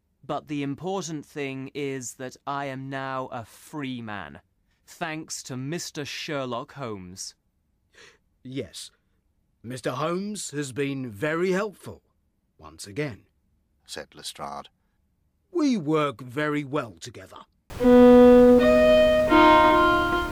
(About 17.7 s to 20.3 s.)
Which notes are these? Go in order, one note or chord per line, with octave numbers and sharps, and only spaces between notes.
B3
D#5
D#4 F4
F4